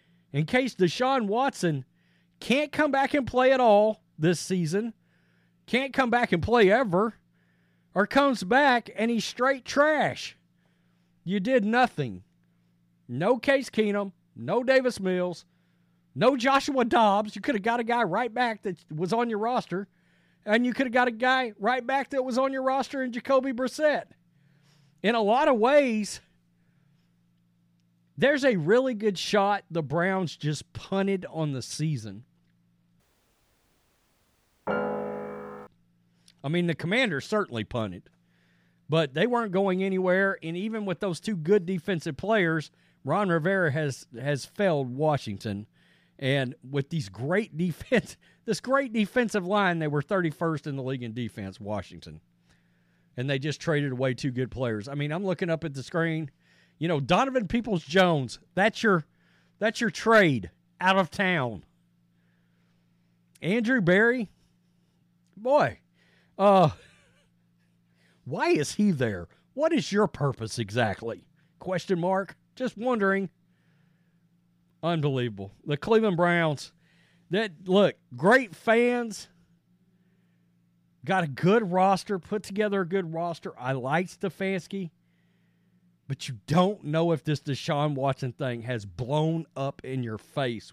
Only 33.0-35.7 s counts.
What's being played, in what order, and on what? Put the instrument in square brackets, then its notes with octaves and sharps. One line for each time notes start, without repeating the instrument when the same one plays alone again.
[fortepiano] G#1 G#3 B3 F6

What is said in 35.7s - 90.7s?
I mean, the Commanders certainly punted, but they weren't going anywhere. And even with those two good defensive players, Ron Rivera has has failed Washington. And with these great defense, this great defensive line, they were 31st in the league in defense, Washington. And they just traded away two good players. I mean, I'm looking up at the screen. You know, Donovan Peoples Jones, that's your that's your trade out of town. Andrew Berry, boy, uh, why is he there? What is your purpose exactly? Question mark. Just wondering. Unbelievable. The Cleveland Browns. That look, great fans. Got a good roster, put together a good roster. I like Stefanski, but you don't know if this Deshaun Watson thing has blown up in your face